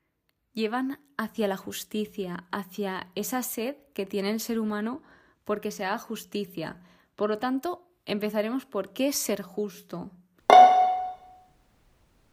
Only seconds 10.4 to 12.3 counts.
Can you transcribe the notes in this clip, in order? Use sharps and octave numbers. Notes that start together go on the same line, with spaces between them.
F5 F#5